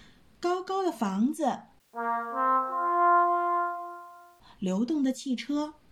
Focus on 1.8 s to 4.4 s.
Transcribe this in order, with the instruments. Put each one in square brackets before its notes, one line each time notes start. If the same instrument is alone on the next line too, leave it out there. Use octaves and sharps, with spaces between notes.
[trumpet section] A#3
C4
F4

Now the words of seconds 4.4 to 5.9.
流动的汽车。